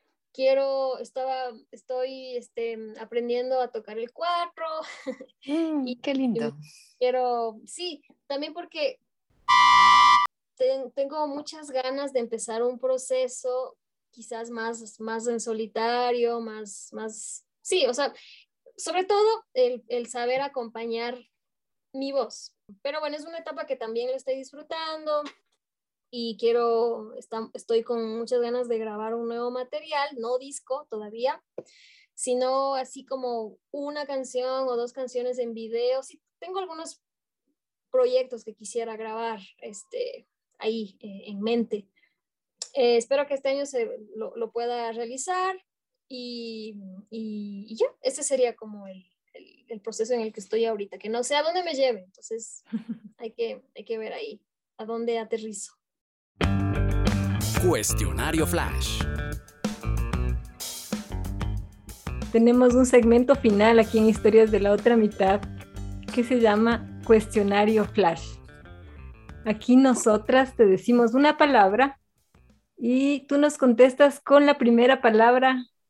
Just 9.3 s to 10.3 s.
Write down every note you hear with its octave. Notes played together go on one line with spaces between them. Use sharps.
B5 C6 D6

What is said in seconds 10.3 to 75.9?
tengo muchas ganas de empezar un proceso quizás más, más en solitario, más, más, sí, o sea, sobre todo el, saber acompañar mi voz. Pero bueno, es una etapa que también lo estoy disfrutando y quiero, estoy con muchas ganas de grabar un nuevo material, no disco todavía, sino así como una canción o dos canciones en video. Sí, tengo algunos proyectos que quisiera grabar este, ahí eh, en mente. Eh, espero que este año se lo, lo pueda realizar y, y, ya, ese sería como el, el, proceso en el que estoy ahorita, que no sé a dónde me lleve, entonces hay que, hay que ver ahí a dónde aterrizo. Cuestionario Flash. Tenemos un segmento final aquí en Historias de la otra mitad que se llama Cuestionario Flash. Aquí nosotras te decimos una palabra y tú nos contestas con la primera palabra